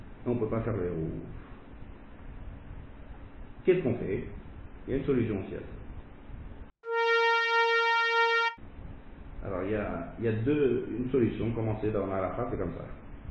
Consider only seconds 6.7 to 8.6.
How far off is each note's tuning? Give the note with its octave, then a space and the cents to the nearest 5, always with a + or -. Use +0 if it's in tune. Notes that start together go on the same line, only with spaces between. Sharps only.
A#4 -20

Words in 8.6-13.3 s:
Alors il y a, une solution, commencer dans la c'est comme ça.